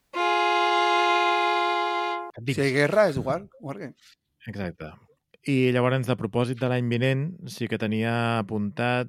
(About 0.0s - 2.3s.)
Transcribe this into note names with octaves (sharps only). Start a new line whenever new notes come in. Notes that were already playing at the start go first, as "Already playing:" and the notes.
F4 G#4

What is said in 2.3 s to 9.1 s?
Si guerra es war, wargame. Exacte. I llavors, de propòsit de l'any vinent, sí que tenia apuntat...